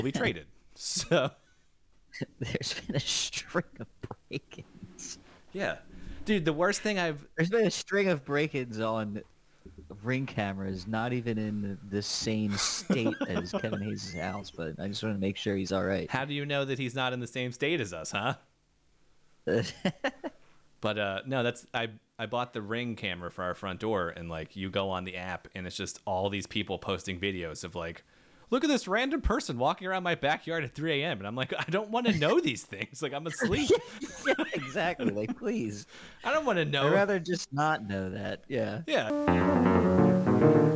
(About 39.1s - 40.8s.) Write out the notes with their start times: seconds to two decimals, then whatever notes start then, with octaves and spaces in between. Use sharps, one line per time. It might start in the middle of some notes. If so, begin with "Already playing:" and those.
Already playing: D4
39.27 F2
39.41 F#2
39.46 D4
39.55 F2 B3
39.65 F#2
39.69 A#3
39.75 F2
39.84 F#2 F#3
39.98 A#2 D3
40.26 G#2 B2
40.41 A#2 D3 D#3
40.54 A#2 D3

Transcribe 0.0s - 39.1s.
be traded. So There's been a string of break-ins. yeah, dude, the worst thing I've There's been a string of break-ins on ring camera is not even in the same state as Kevin Hayes' house, but I just want to make sure he's all right. How do you know that he's not in the same state as us, huh? but uh no, that's I I bought the ring camera for our front door and like you go on the app and it's just all these people posting videos of like look at this random person walking around my backyard at 3 a.m. and I'm like I don't want to know these things like I'm asleep. yeah, exactly. Like, please. I don't want to know. I'd rather just not know that. Yeah. Yeah,